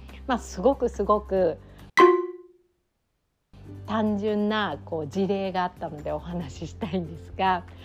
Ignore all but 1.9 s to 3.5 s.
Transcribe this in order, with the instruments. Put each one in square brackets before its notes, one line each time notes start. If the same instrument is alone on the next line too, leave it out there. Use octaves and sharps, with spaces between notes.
[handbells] F4 F#4 C6 B6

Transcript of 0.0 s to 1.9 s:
まあ、すごくすごく